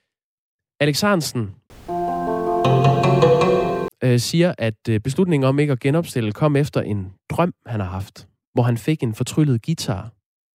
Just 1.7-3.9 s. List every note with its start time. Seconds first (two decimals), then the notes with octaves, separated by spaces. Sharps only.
1.88 F3
2.08 C4
2.27 A3
2.47 F3
2.65 C3 F3
2.84 C#3 C4
3.03 F#3 A3
3.22 E3 F3
3.41 F#3 C5
3.60 G4